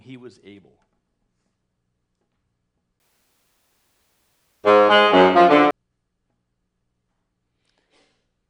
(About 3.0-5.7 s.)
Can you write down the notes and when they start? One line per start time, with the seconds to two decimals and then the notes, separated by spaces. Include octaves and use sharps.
4.65 G#2
4.89 G#3
5.12 F#2
5.35 F3
5.50 D3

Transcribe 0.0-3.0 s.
he was able.